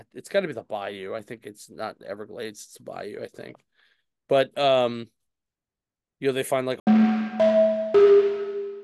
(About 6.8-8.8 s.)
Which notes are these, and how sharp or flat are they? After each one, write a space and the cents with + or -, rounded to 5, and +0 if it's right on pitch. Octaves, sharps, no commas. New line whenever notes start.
A3 -10
E5 -30
G4 +40